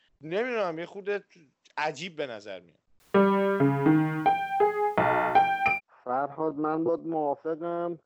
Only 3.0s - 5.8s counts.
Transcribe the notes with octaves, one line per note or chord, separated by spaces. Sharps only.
G3
C#3
D#3
G5
G#4
B1
G5
D7